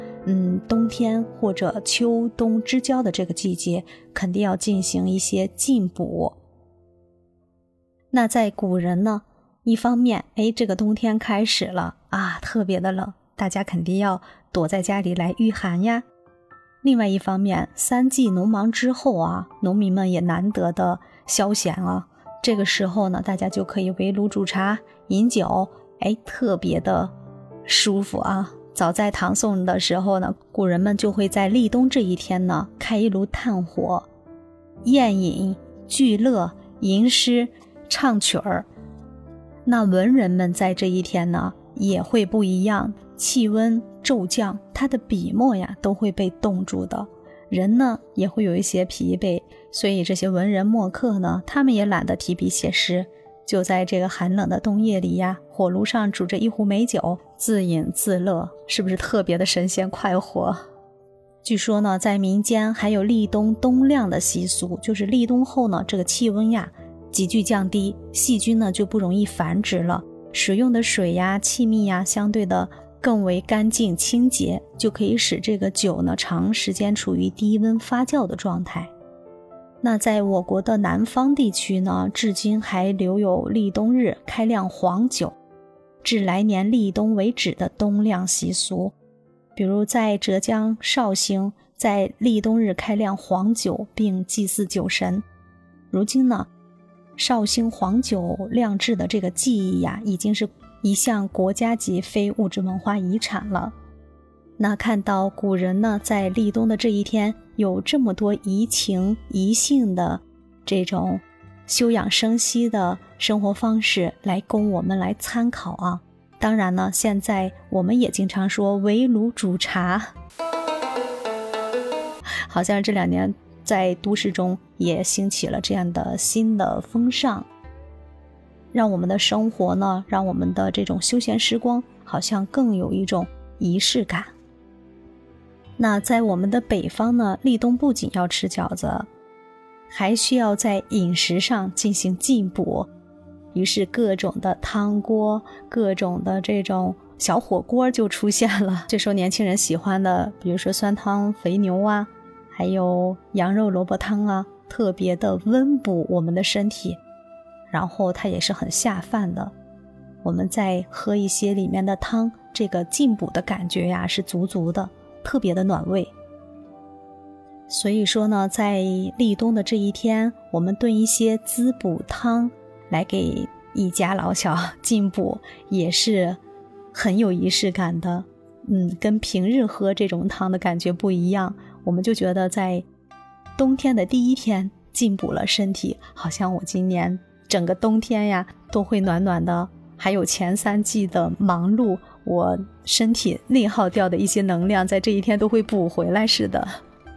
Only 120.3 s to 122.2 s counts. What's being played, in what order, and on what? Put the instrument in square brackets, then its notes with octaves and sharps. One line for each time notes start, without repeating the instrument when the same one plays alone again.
[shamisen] E4
E4
D#4
C4
B3
A3
A3
B3
D#4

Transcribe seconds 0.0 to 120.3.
嗯，冬天或者秋冬之交的这个季节，肯定要进行一些进补。那在古人呢，一方面，哎，这个冬天开始了啊，特别的冷，大家肯定要躲在家里来御寒呀。另外一方面，三季农忙之后啊，农民们也难得的消闲了。这个时候呢，大家就可以围炉煮茶、饮酒，哎，特别的舒服啊！早在唐宋的时候呢，古人们就会在立冬这一天呢，开一炉炭火，宴饮聚乐、吟诗唱曲儿。那文人们在这一天呢，也会不一样，气温骤降，他的笔墨呀都会被冻住的。人呢也会有一些疲惫，所以这些文人墨客呢，他们也懒得提笔写诗，就在这个寒冷的冬夜里呀，火炉上煮着一壶美酒，自饮自乐，是不是特别的神仙快活？据说呢，在民间还有立冬冬晾的习俗，就是立冬后呢，这个气温呀急剧降低，细菌呢就不容易繁殖了，使用的水呀、气密呀，相对的。更为干净清洁，就可以使这个酒呢长时间处于低温发酵的状态。那在我国的南方地区呢，至今还留有立冬日开酿黄酒，至来年立冬为止的冬酿习俗。比如在浙江绍兴，在立冬日开酿黄酒并祭祀酒神。如今呢，绍兴黄酒酿制的这个技艺呀，已经是。一项国家级非物质文化遗产了。那看到古人呢，在立冬的这一天有这么多怡情怡性的这种休养生息的生活方式来供我们来参考啊。当然呢，现在我们也经常说围炉煮茶，